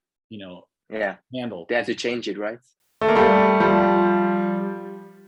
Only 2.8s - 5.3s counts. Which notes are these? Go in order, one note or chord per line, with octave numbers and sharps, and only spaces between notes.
A3
A#3
G3 A3
F3 G3